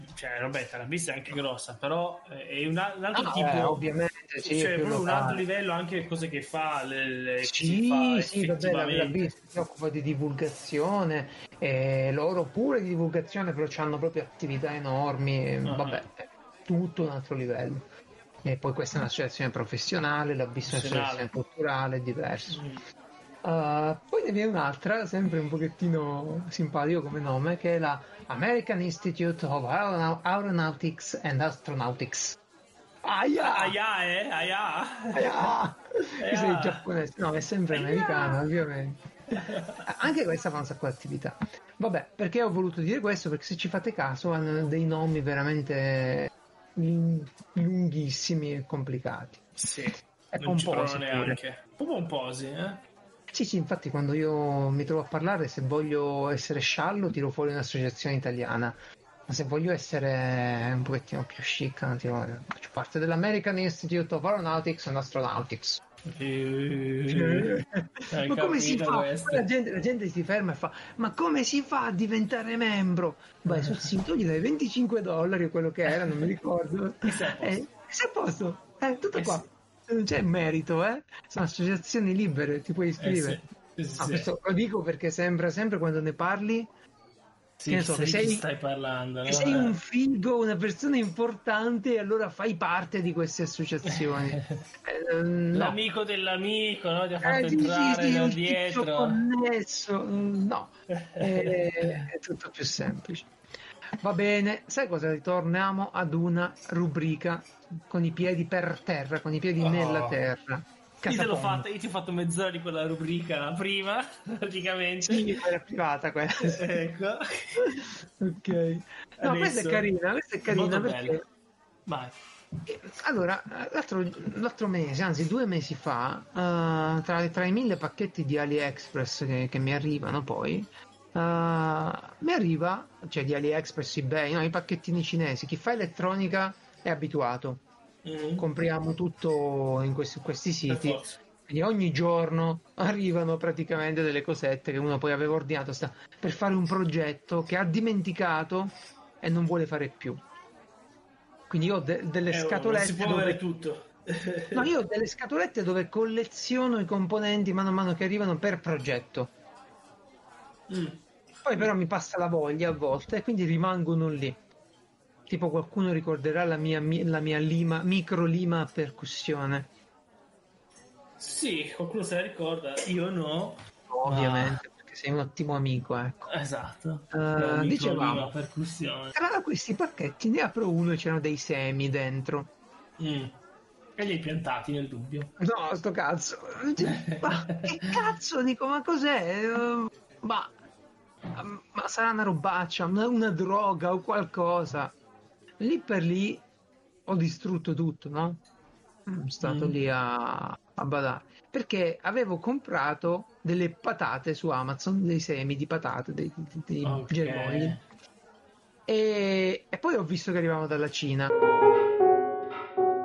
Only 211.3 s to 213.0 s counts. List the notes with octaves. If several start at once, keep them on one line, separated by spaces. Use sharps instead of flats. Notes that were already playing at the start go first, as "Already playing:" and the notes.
Already playing: A#4
A#4
G#4
F#4
F#4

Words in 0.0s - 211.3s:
Cioè, robetta, la vista è anche grossa, però eh, è un, un altro Ah, tipo. eh, ovviamente, sì, cioè, proprio un altro livello anche le cose che fa. Le, le- Sì, fa sì, vabbè, la, la. BIS si occupa di divulgazione, e loro pure di divulgazione, però hanno proprio attività enormi, e Ah. vabbè, è tutto un altro livello. E poi questa è un'associazione professionale, la BIS è un'associazione culturale, è diverso. Mm. Uh, poi ne viene un'altra, sempre un pochettino simpatico come nome, che è la American Institute of Aeronau- Aeronautics and Astronautics. Aia! Aia, eh? Aia. Aia! Aia. il giapponese, no, è sempre Aia. americano, ovviamente. Anche questa fa un sacco di attività. Vabbè, perché ho voluto dire questo? Perché se ci fate caso hanno dei nomi veramente lunghissimi e complicati. Sì. È non ci pure. neanche. Un po' pomposi, eh? Sì, sì, infatti quando io mi trovo a parlare, se voglio essere sciallo, tiro fuori un'associazione italiana. Ma se voglio essere un pochettino più chic, no, tiro- faccio parte dell'American Institute of Aeronautics and Astronautics. Eh, Hai ma come si fa? La gente, la gente si ferma e fa: Ma come si fa a diventare membro? Vai sul sito, gli dai 25 dollari o quello che era, non mi ricordo. E sei a posto. E sei a posto, è tutto Eh qua. sì. Non c'è merito, eh? Sono associazioni libere, ti puoi Eh, iscrivere. sì. Sì, Ah, sì. questo lo dico perché sembra sempre quando ne parli Sì, so, che sei- stai parlando, no? sei Eh. un figo, una persona importante allora fai parte di queste associazioni. Eh, no. L'amico dell'amico, no? Ti ha fatto Eh, entrare sì, sì, da dietro. connesso. No, è, è tutto più semplice. Va bene, sai cosa? Ritorniamo ad una rubrica con i piedi per terra, con i piedi Oh. nella terra. Io te l'ho Catapom. fatta, io ti ho fatto mezz'ora di quella rubrica prima, praticamente. Sì, era privata quella. ecco. ok. No, questa è Adesso- carina, questa è carina Molto perché. Vai. Allora, l'altro, l'altro mese, anzi due mesi fa, eh, tra, tra i mille pacchetti di AliExpress che, che mi arrivano poi, eh, mi arriva, cioè di AliExpress, eBay, no, i pacchettini cinesi, chi fa elettronica è abituato, Mm. compriamo tutto in questi, questi siti, quindi ogni giorno arrivano praticamente delle cosette che uno poi aveva ordinato sta- per fare un progetto che ha dimenticato e non vuole fare più. Quindi io ho de- delle Eh, scatolette si può dove avere tutto. No, io ho delle scatolette dove colleziono i componenti mano a mano che arrivano per progetto. Mm. Poi però mi passa la voglia a volte e quindi rimangono lì. Tipo qualcuno ricorderà la mia, mi- la mia lima, micro lima a percussione. Sì, qualcuno se la ricorda, io no. Ovviamente, perché sei un ottimo amico, ecco. Esatto. Una dicevamo. Tra questi pacchetti ne apro uno e c'erano dei semi dentro. Mm. E li hai piantati nel dubbio. No, sto cazzo. Ma che cazzo, dico, ma cos'è? Ma ma sarà una robaccia, una, una droga o qualcosa. Lì per lì ho distrutto tutto, no? Sono stato Mm. lì a, a badare perché avevo comprato delle patate su Amazon, dei semi di patate, dei, dei- dei Ok. germogli. E, e poi ho visto che arrivavano dalla Cina.